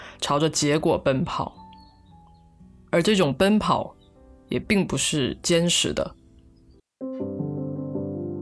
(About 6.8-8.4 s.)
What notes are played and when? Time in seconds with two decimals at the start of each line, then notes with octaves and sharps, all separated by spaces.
7.01 C4
7.20 G2
7.39 D3
7.57 C4
7.76 C4
7.95 G2
8.13 F3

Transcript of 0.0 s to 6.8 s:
朝着结果奔跑，而这种奔跑也并不是坚实的，